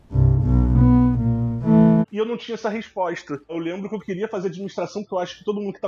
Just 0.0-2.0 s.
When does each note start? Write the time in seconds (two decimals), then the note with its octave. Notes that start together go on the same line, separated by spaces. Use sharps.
0.11 C2 G2
0.42 B1 B2
0.79 B3
1.19 A#2
1.64 E3 A3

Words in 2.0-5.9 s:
E eu não tinha essa resposta. Eu lembro que eu queria fazer administração, porque eu acho que todo mundo que tá